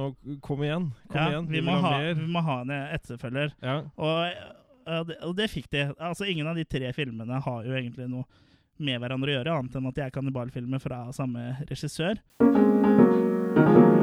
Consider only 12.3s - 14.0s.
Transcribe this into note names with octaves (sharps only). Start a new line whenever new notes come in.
A#3 C#4
G#3 C4
G#3 C4
F#3 A#3
D#3 F#3
F3 G#3
F#3 A#3